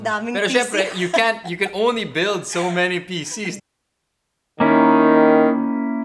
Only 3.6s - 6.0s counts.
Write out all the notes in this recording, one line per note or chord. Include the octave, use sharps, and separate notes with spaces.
D#3 A#3 C#4 E4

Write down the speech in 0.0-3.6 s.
Um, daming Pero PC. syempre, you can't, you can only build so many PCs.